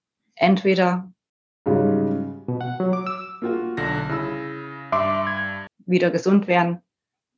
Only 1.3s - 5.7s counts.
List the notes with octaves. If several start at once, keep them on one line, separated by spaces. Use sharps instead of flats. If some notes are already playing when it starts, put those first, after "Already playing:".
G#2 C#3 F#3 G3
B2
F#5
F#3
D6
E6
A#3 F4 F#4
B1 D3 A#6
C#3 E4 E6
G2 E5 C6 D6
G#6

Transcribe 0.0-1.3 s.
Entweder